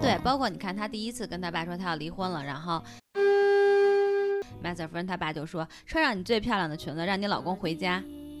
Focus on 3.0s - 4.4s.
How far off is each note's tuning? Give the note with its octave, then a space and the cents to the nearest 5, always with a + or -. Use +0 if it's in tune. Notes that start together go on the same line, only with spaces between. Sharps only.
G4 +40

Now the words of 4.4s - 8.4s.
麦瑟夫人她爸就说：“穿上你最漂亮的裙子，让你老公回家。”